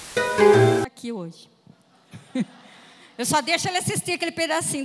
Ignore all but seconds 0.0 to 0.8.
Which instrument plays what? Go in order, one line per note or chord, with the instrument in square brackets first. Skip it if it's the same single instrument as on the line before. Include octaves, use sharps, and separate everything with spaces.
[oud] B4 D#5
G#3 G4 G#4
A#2 E4 G4